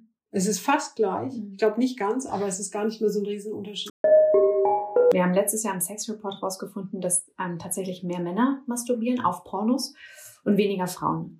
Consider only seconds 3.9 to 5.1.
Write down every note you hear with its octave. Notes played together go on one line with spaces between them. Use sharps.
D#5
G4
G#5
B4